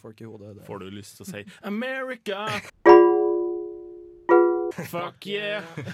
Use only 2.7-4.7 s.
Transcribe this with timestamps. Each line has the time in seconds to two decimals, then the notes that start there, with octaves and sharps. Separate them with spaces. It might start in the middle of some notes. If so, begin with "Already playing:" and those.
2.86 F4 G#4 D5 F#5 B5
4.29 F4 G#4 B4 F#5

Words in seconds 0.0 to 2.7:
folk i hodet. Det, Får du lyst til å si 'America,